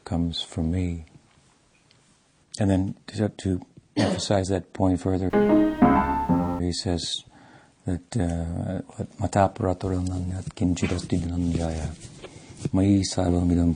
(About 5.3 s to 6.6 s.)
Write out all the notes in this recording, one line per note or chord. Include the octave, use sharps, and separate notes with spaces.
G#3
D#4
C#2
A5
F2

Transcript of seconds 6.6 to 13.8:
he says that uh, kinchidasti sarvamidam